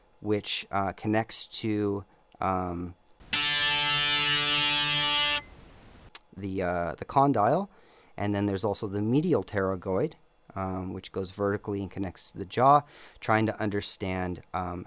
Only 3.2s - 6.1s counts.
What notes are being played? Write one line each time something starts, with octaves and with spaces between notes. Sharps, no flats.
D4 A4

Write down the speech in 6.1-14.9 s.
the uh, the condyle, and then there's also the medial pterygoid, um, which goes vertically and connects to the jaw, trying to understand um,